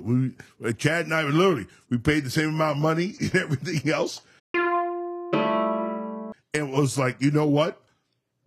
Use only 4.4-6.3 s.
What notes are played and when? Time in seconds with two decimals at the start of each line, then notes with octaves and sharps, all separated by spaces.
4.54 F4
5.33 G3 A3 E4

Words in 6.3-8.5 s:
and it was like, you know what?